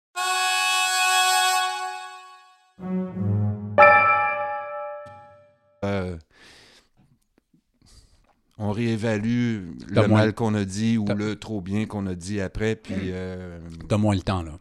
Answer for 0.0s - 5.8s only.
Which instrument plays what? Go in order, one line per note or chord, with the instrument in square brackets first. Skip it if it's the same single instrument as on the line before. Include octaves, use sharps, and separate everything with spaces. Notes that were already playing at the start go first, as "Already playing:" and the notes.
[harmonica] F#4 G#5
[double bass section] F#3
G#2
[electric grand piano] D5 G#5 E6 A6 D7